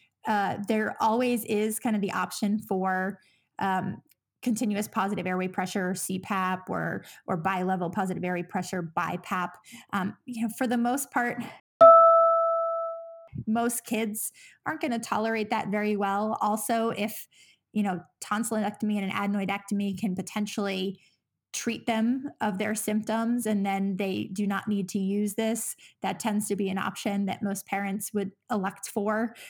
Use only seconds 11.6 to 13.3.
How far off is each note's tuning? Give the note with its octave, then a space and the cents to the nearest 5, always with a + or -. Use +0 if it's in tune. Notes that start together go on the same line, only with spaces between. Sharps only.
E5 +15 E6 -5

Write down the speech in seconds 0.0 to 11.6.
uh, there always is kind of the option for um, continuous positive airway pressure CPAP or or bilevel positive airway pressure BiPAP. Um, you know, for the most part,